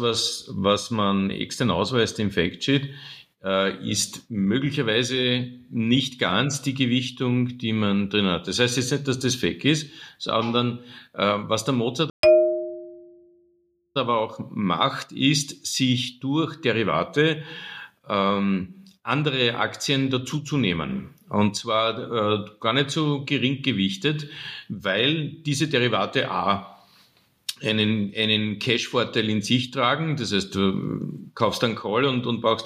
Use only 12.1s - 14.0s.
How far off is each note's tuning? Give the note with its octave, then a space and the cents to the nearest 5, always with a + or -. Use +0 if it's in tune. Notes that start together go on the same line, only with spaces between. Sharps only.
F4 +0 D#5 -5